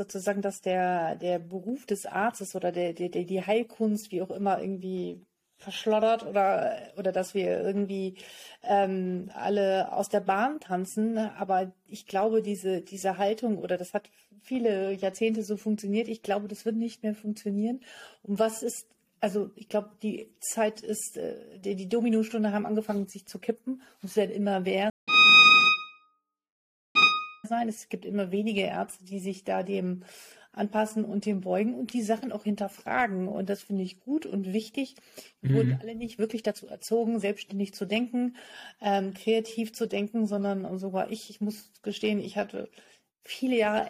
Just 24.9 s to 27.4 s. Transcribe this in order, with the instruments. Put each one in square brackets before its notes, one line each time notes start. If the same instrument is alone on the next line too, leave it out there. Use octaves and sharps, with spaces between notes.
[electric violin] D#6
D#6